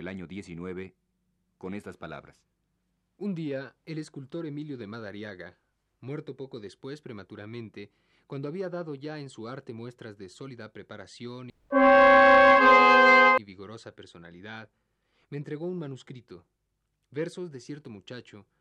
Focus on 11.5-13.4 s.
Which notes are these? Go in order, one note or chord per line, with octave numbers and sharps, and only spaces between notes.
C4 C5 C#5
B3 G#4 C5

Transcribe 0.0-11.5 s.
el año 19 con estas palabras. Un día, el escultor Emilio de Madariaga, muerto poco después prematuramente, cuando había dado ya en su arte muestras de sólida preparación